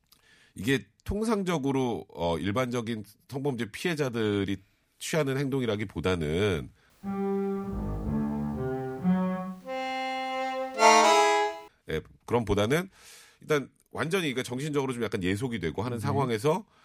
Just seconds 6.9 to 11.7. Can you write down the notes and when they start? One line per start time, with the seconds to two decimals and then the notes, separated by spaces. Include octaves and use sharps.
7.04 G3
7.68 G#1
8.04 D2
8.56 C3
9.01 F#3
9.63 C4
10.77 A3 D#4 F5
11.03 E4 G#4